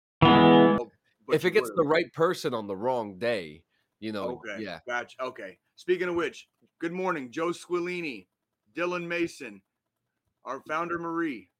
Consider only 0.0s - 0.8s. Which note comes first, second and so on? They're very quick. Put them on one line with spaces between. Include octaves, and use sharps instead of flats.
E3 B3 G#3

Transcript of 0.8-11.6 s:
oh, if it gets the right person on the wrong day, you know, Okay. yeah. Gotcha. Okay. Speaking of which, good morning, Joe Squillini, Dylan Mason, our founder Marie.